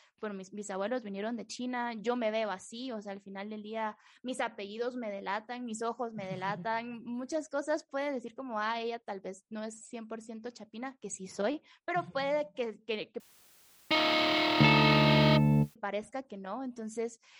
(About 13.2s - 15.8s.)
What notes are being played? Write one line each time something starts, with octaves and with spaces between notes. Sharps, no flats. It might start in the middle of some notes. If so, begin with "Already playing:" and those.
D#4 F4
D2 A4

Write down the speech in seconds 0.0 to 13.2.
bueno, mis, mis abuelos vinieron de China, yo me veo así, o sea, al final del día mis apellidos me delatan, mis ojos me delatan, muchas cosas puede decir como, ah, ella tal vez no es 100% chapina, que sí soy, pero puede que, que,